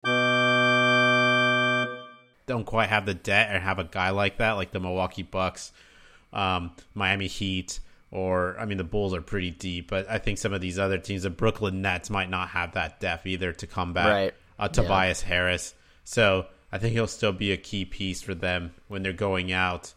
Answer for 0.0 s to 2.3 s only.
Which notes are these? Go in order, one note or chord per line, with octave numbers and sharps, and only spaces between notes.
B2 D6 G6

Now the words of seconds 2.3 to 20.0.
don't quite have the debt and have a guy like that, like the Milwaukee Bucks, um, Miami Heat, or I mean the Bulls are pretty deep, but I think some of these other teams, the Brooklyn Nets, might not have that depth either to combat right. uh, Tobias yeah. Harris. So I think he'll still be a key piece for them when they're going out